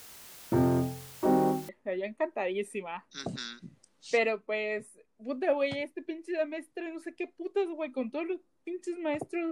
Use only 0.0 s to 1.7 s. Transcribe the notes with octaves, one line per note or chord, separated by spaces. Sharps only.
F2 C3 F3
D#3 G3 C4 D#4 F#4